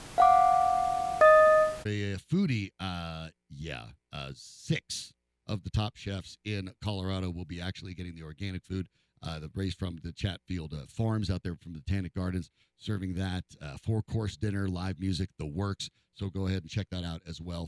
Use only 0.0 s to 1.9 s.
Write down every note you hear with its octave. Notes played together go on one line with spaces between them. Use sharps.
F5 F#5 D6
D#5 D#6 A6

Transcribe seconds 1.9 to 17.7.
a, foodie, uh, yeah, uh, six of the top chefs in Colorado will be actually getting the organic food. Uh, the raised from the Chatfield uh, Farms out there from the Botanic Gardens, serving that uh, four course dinner, live music, the works. So go ahead and check that out as well.